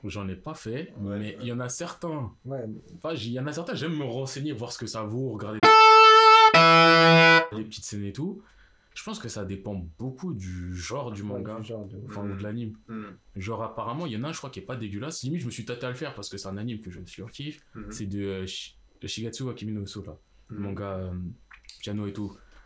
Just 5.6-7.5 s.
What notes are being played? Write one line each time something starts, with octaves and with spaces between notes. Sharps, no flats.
A4
B4 E5